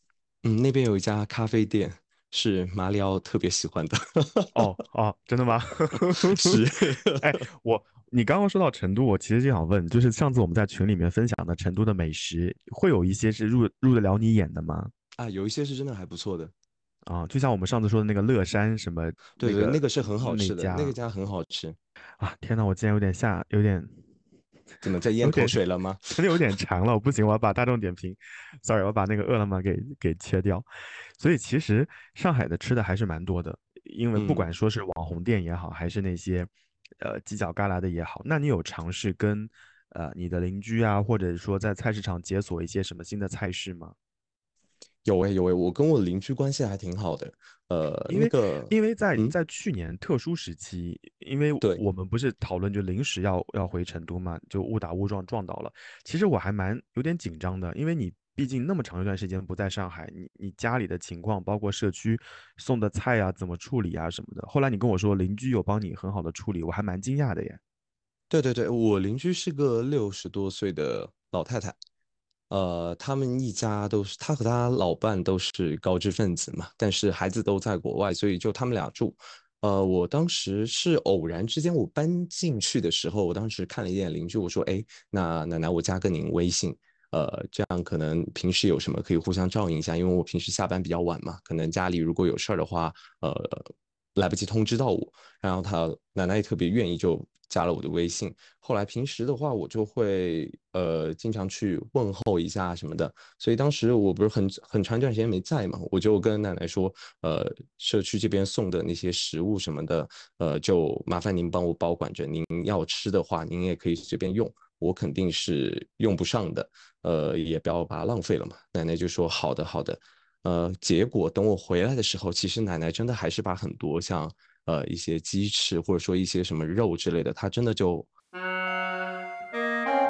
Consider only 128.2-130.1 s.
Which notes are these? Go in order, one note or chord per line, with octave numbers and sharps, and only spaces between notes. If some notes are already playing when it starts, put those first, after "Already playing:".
F#3
F5
A#3 D#5
C4 C#4 F5 G5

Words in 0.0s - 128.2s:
嗯，那边有一家咖啡店。是马里奥特别喜欢的哦哦，真的吗？是，哎，我你刚刚说到成都，我其实就想问，就是上次我们在群里面分享的成都的美食，会有一些是入入得了你眼的吗？啊，有一些是真的还不错的啊，就像我们上次说的那个乐山什么，对对，那个是很好吃的，那个家很好吃啊！天哪，我竟然有点吓有点。怎么在咽口水了吗？真的有点馋了，不行，我要把大众点评，sorry，我把那个饿了么给给切掉。所以其实上海的吃的还是蛮多的，因为不管说是网红店也好，还是那些呃犄角旮旯的也好，那你有尝试跟呃你的邻居啊，或者说在菜市场解锁一些什么新的菜式吗？有诶有诶，我跟我邻居关系还挺好的。呃，因为因为在在去年特殊时期，因为我们不是讨论就临时要要回成都嘛，就误打误撞撞到了。其实我还蛮有点紧张的，因为你毕竟那么长一段时间不在上海，你你家里的情况，包括社区送的菜啊，怎么处理啊什么的。后来你跟我说邻居有帮你很好的处理，我还蛮惊讶的耶。对对对，我邻居是个六十多岁的老太太。呃，他们一家都是他和他老伴都是高知分子嘛，但是孩子都在国外，所以就他们俩住。呃，我当时是偶然之间我搬进去的时候，我当时看了一眼邻居，我说：“哎，那奶奶，我加个您微信，呃，这样可能平时有什么可以互相照应一下，因为我平时下班比较晚嘛，可能家里如果有事儿的话，呃，来不及通知到我。然后他奶奶也特别愿意就。”加了我的微信，后来平时的话，我就会呃经常去问候一下什么的。所以当时我不是很很长一段时间没在嘛，我就跟奶奶说，呃，社区这边送的那些食物什么的，呃，就麻烦您帮我保管着。您要吃的话，您也可以随便用，我肯定是用不上的，呃，也不要把它浪费了嘛。奶奶就说好的好的，呃，结果等我回来的时候，其实奶奶真的还是把很多像。呃，一些鸡翅或者说一些什么肉之类的，他真的就